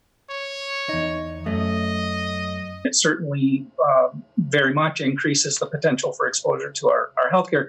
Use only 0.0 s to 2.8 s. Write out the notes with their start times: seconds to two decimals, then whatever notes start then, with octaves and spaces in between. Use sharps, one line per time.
0.30 C#5
0.89 E2 D#4
1.46 F#2 A3 D#5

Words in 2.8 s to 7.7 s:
it certainly very much increases the potential for exposure to our, our healthcare